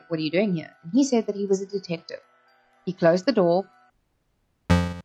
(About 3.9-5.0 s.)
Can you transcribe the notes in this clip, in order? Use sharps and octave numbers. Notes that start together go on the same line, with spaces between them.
F2 F3